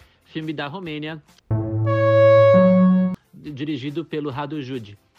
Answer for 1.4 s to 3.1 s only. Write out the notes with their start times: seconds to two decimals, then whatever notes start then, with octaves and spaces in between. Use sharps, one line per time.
1.51 A2
1.87 C#5
2.54 F#3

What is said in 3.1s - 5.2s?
dirigido pelo Radu Jude.